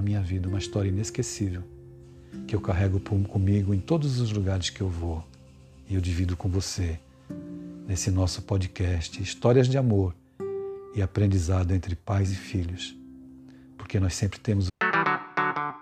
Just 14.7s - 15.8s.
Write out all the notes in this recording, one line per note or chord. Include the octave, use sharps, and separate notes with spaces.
F#3 A3
E3 G3
D3 F#3
D3 F#3
D3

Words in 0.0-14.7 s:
minha vida, uma história inesquecível, que eu carrego comigo em todos os lugares que eu vou. E eu divido com você nesse nosso podcast Histórias de Amor e Aprendizado entre Pais e Filhos, porque nós sempre temos